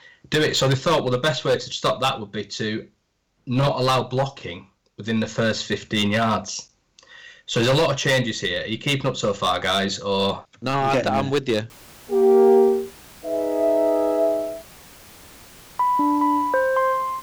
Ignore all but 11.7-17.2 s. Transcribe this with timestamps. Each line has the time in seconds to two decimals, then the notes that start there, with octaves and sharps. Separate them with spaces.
12.10 A#3 G4
13.25 D#4 G#4 B4 E5
15.79 B5
15.99 D4
16.21 B5
16.54 C5
16.76 C6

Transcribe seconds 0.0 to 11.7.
do it. So they thought, well, the best way to stop that would be to not allow blocking within the first 15 yards. So there's a lot of changes here. Are you keeping up so far, guys? Or no, I, am with you.